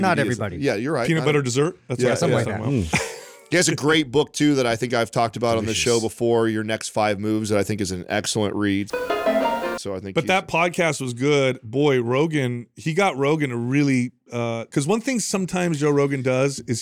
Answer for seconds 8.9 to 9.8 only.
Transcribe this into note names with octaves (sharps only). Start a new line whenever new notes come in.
B4
F4 G#4 F5 G#5
A3 C4 E5
A#3 C5 D#5 F5 A#5
A#3 C4 F4 C5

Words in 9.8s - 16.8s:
So I think, But that podcast was good. Boy, Rogan, he got Rogan to really because one thing sometimes Joe Rogan does is